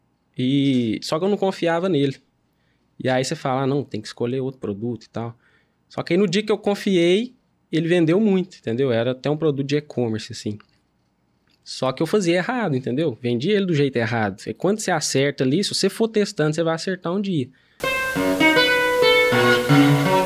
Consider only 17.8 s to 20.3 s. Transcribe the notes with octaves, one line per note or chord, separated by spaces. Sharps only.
C5
F#2
D#4
B4
A4
A#2
C#3
F#3